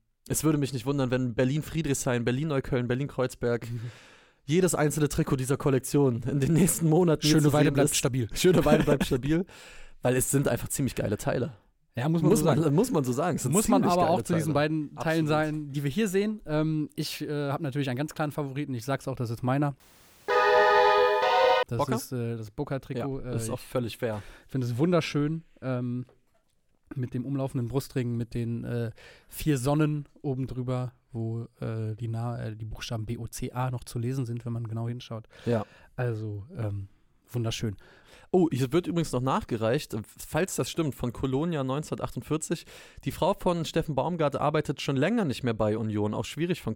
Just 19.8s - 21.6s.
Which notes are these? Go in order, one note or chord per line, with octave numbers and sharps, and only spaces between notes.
G#4 B4 D#5 A5
B4 C5 D#5 F#5 A#5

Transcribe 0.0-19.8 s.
es würde mich nicht wundern, wenn Berlin-Friedrichshain, Berlin-Neukölln, Berlin-Kreuzberg, jedes einzelne Trikot dieser Kollektion in den nächsten Monaten Schöne Weide bleibt ist. stabil. Schöne Weide bleibt stabil, weil es sind einfach ziemlich geile Teile. Ja, muss man Muss so sagen. man, muss man so sagen. Muss man aber auch zu diesen beiden Teilen Absolut. sein, die wir hier sehen. Ähm, ich äh, habe natürlich einen ganz klaren Favoriten. Ich sag's auch, das ist meiner.